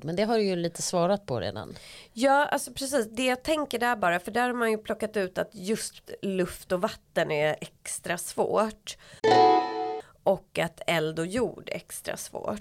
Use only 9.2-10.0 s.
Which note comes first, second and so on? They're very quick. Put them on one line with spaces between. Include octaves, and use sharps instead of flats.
A4 E4 F#4 G#4